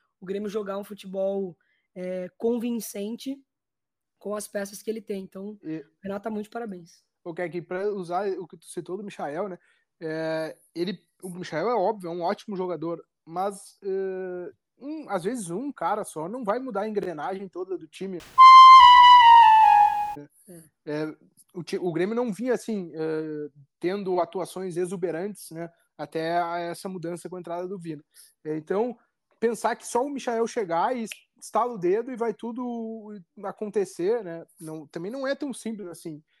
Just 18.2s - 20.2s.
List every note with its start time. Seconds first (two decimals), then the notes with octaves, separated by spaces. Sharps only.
18.38 C6
18.80 B5
19.22 A#5
19.42 A5
19.63 G#5